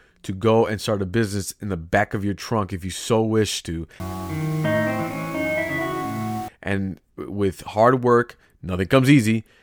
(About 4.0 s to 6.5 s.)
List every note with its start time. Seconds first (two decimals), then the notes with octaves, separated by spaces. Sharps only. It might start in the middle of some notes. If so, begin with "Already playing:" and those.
Already playing: F#2 E4
4.29 D#3
4.64 A2 D#4
4.87 C4
4.99 E3
5.10 C#4
5.34 F#2 D#4
5.57 E4
5.69 C#3 E3
5.81 F#4
6.04 A2